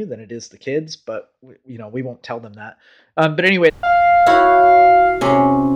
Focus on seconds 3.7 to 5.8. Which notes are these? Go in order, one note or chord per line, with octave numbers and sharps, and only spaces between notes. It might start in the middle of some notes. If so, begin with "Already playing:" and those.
F5
E4 F#4 C#5
C3 C#4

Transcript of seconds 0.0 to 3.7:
than it is the kids, but you know we won't tell them that. Um, but anyway,